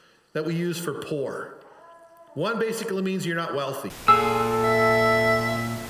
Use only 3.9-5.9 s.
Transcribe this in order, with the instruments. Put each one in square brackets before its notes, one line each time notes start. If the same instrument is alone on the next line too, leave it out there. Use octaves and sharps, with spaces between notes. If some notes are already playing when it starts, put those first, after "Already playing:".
[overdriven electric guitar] A#2 [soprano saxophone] G#4 [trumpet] A4 [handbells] E6
[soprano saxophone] E5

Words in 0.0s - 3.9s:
that we use for poor. One basically means you're not wealthy.